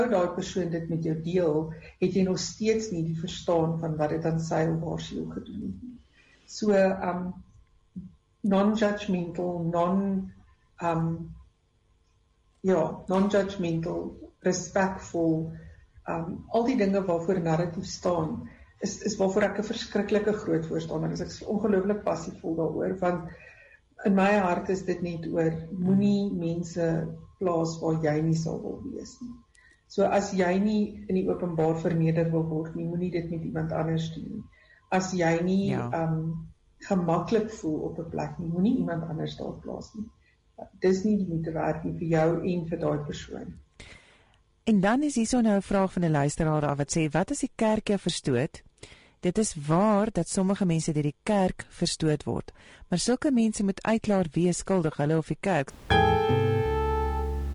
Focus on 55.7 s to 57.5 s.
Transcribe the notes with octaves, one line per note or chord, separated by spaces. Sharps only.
D#2 G#2 E3 G#4 A4 G5 G#6
G#2 C3 B3
C#2